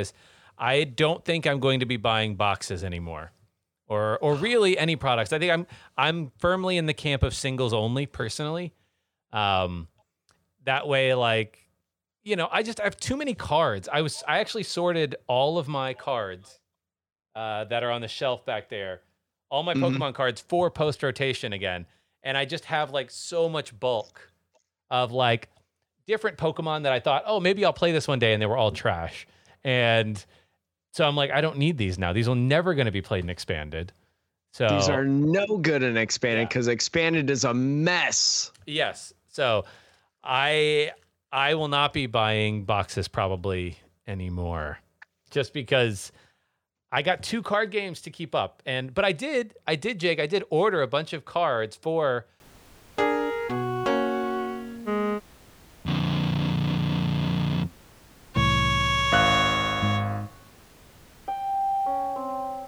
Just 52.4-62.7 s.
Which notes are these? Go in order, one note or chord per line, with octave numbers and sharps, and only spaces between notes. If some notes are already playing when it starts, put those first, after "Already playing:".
D4 G#4 A#4
B2 F#4
A#3 C#4
G#3
F2 D3
C2 A2 E3 C#5
G#1 F5 F#6
G#2
G5
C#4
C4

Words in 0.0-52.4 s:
is I don't think I'm going to be buying boxes anymore, or or really any products. I think I'm I'm firmly in the camp of singles only, personally. Um, that way, like, you know, I just I have too many cards. I was I actually sorted all of my cards uh, that are on the shelf back there, all my Mhm. Pokemon cards for post rotation again, and I just have like so much bulk of like different Pokemon that I thought, oh, maybe I'll play this one day, and they were all trash, and so I'm like, I don't need these now. These are never going to be played and expanded. So These are no good in expanded Yeah. because expanded is a mess. Yes. So I I will not be buying boxes probably anymore. Just because I got two card games to keep up. And but I did, I did, Jake, I did order a bunch of cards for